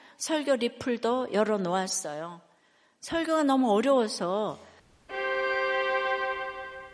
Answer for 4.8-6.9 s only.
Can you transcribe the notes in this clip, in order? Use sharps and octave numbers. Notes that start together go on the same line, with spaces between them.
G4 C5